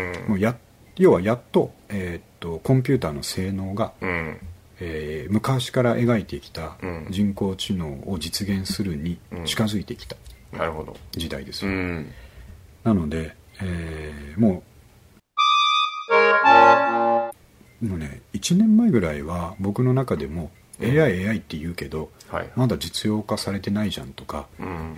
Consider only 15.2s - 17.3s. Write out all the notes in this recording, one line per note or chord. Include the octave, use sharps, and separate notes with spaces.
D6 D#6
G#3 A#4 C#5
A#2 C#4 A5
A#2